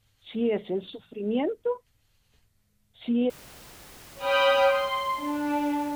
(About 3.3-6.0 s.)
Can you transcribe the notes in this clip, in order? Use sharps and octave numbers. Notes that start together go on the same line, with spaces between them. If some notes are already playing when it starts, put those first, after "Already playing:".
C#5 G5 B5 D#6 F6 G6
C6
D4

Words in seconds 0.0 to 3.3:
si es el sufrimiento, si